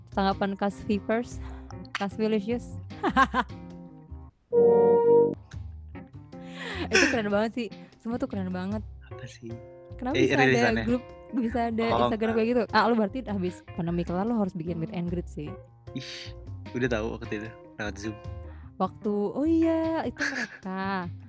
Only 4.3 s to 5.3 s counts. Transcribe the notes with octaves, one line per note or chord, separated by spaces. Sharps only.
G2 D3 F#3 A#3 A#4
G1